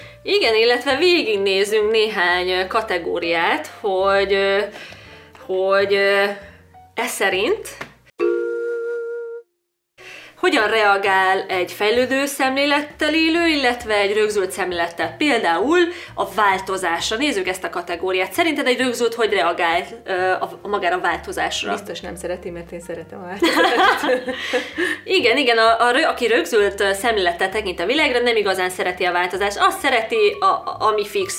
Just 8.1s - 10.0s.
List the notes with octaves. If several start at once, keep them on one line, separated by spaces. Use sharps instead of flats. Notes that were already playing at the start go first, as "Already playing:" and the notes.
F4 G#4 A#4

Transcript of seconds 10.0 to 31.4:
hogyan reagál egy fejlődő szemlélettel élő, illetve egy rögzült szemlélettel. Például a változásra. Nézzük ezt a kategóriát. Szerinted egy rögzült hogy reagál ö, a, a magára a változásra? Biztos nem szereti, mert én szeretem a változatot. Igen, igen, a, a, aki rögzült szemlélettel tekint a világra, nem igazán szereti a változást. Azt szereti, a, a, ami fix.